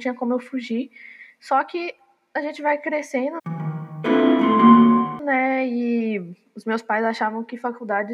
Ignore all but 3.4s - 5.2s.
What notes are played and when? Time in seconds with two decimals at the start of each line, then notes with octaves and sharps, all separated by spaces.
3.46 E3
3.60 D#3
4.04 C4 D4 E4 F4 A4 B4
4.39 G2 A3 C6
4.59 D#2 A#3 F#4 C6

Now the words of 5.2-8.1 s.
né? E os meus pais achavam que faculdade